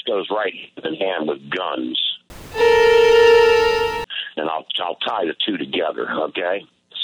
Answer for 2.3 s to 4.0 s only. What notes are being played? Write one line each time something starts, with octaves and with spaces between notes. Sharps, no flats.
A4 A#4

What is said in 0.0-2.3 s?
goes right in hand with guns,